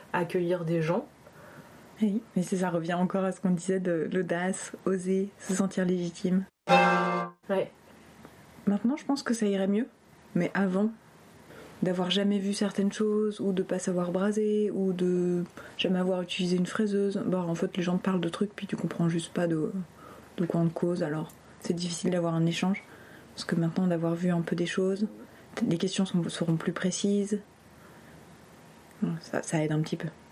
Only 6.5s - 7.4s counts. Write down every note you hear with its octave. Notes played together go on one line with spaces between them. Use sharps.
A#2 F3 C5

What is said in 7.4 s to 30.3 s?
Ouais. Maintenant, je pense que ça irait mieux. Mais avant, d'avoir jamais vu certaines choses, ou de pas savoir braser, ou de jamais avoir utilisé une fraiseuse, bah en fait, les gens te parlent de trucs, puis tu comprends juste pas de, de quoi on te cause, alors c'est difficile d'avoir un échange. Parce que maintenant, d'avoir vu un peu des choses, les questions seront plus précises. Ça, aide un petit peu.